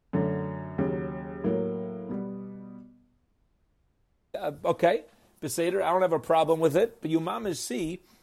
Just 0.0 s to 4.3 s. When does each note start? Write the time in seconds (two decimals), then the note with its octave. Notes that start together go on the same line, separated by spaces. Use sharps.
0.13 F#2 D3 F#3 A3
0.78 D#2 C#3 F#3
1.44 A2 F#3 A#3
2.09 B2 G3 B3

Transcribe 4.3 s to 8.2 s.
Uh, okay, Beseder, I don't have a problem with it. But you mamas see